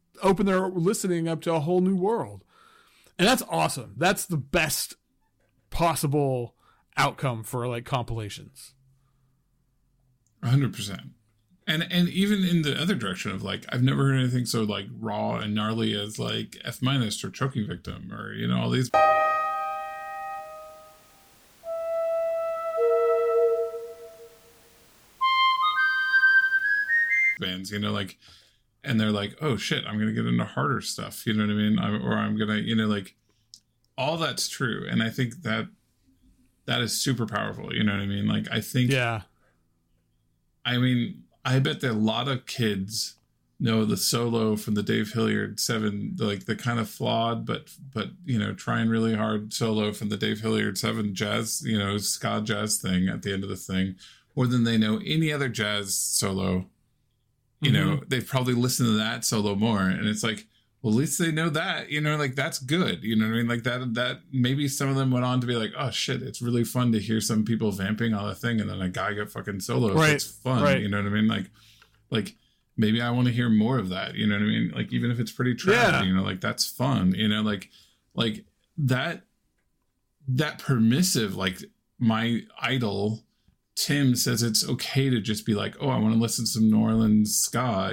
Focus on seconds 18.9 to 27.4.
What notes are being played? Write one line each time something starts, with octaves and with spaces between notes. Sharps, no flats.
D#5 G5
E5
A#4
C6
D#6
G6
G#6
A#6
C7